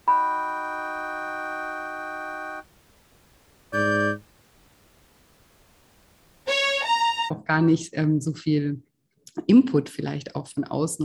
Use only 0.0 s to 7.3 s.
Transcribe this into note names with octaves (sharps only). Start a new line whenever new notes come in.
D#4 F#4 G5 B5
G#2 D5 G6
C#5
A#5